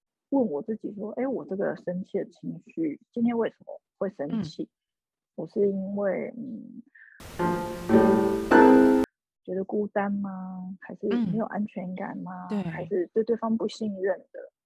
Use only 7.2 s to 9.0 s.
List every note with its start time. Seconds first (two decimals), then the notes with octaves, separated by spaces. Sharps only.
7.39 F3
7.89 A2 G3
8.51 G#3 C4 E4 A#4 A5 F#6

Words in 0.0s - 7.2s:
问我自己说，哎，我这个生气的情绪今天为什么会生气？我是因为嗯